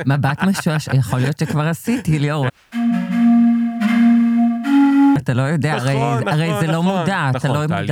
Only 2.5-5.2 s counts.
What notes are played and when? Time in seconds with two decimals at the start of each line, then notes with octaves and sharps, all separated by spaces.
2.73 A#3
2.92 F#3
3.11 A#3
3.80 G#3
3.88 A#3
4.63 C#4